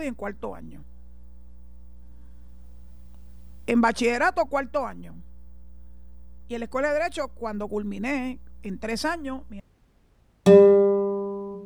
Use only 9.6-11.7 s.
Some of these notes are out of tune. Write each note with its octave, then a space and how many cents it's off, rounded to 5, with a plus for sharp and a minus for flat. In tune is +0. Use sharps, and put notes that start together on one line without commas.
G3 +30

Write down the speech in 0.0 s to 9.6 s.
y en cuarto año. En bachillerato, cuarto año. Y en la escuela de Derecho, cuando culminé en tres años mi